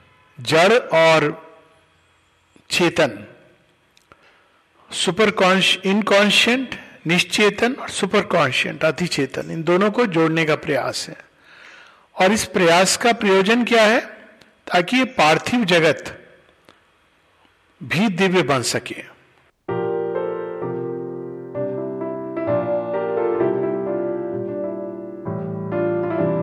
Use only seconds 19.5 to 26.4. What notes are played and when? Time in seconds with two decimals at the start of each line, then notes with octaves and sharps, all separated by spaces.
19.68 A#2 F3 G4 A#4
20.15 A4 C5
20.61 C3 F3 G4 A#4
21.55 C3 G3 D4
21.77 E4
22.01 E4
22.37 E4
22.47 A#2 F3 D4 F4
22.93 G4 A#4
23.17 F4 A4
23.34 F4
23.40 C3 G3 E4 G4
23.63 E4
23.86 D4 F4
24.33 A#2 G3
24.48 D4
24.64 E4
25.25 A2 E3 G3
25.72 D4 F4
26.03 F4
26.10 E4
26.18 C3 E3 G3 D4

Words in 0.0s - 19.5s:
जड़ और चेतन सुपर कॉन्श इनकॉन्शियंट, निश्चेतन और सुपर कॉन्शियंट अतिचेतन, इन दोनों को जोड़ने का प्रयास है। और इस प्रयास का प्रयोजन क्या है? ताकि ये पार्थिव जगत भी दिव्य बन सके।